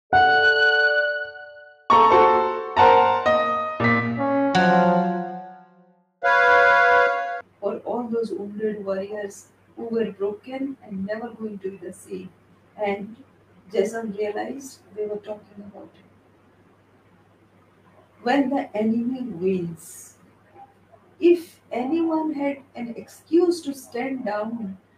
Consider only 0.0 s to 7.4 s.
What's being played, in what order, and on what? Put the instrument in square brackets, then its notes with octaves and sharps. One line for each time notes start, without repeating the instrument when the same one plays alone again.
[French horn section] A4 D5 [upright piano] F#5 [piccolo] F#6
[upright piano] A4 A#5 C#6
F#4 A4 C5
A#4 C5 F#5 A5 A#5
D#5
A#2 B6
[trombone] C#4
[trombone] F3 [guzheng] F#3
[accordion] B4 C#5 F5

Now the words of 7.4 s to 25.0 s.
for all those wounded warriors who were broken and never going to be the same. And Jason realized they were talking about him. When the enemy wins, if anyone had an excuse to stand down